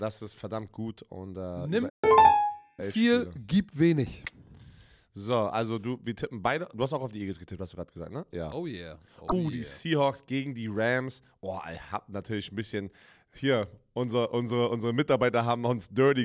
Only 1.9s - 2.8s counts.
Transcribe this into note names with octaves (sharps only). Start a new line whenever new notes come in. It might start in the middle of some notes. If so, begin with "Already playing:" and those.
A4
C6
A5
G#5